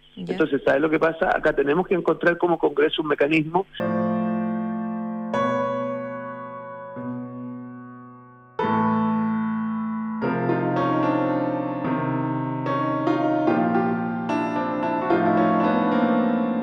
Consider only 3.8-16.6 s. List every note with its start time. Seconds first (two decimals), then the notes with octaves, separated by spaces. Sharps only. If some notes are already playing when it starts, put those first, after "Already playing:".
Already playing: A2 F3 C5 D5
5.34 B2 B4 C#5
6.96 B2
8.59 A2 E3 A4 B4
10.21 C3 F3 G#4 A#4
10.49 D#4 F4
10.76 C#4 D#4
11.03 C4 D4
11.84 C3 D#3
12.66 C#4 D#4
13.07 D#4 F4
13.47 A#2 F3 F4 G4
13.74 F4 G4
14.29 D4 E4
14.56 C4 D4
14.83 D4 E4
15.01 F#4
15.10 A2 F3 D#4 F4
15.26 E4
15.37 C#4 D#4
15.60 D4
15.64 B3 C#4
15.91 A#3 C4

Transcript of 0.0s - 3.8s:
Entonces, ¿sabes lo que pasa? Acá tenemos que encontrar como Congreso un mecanismo,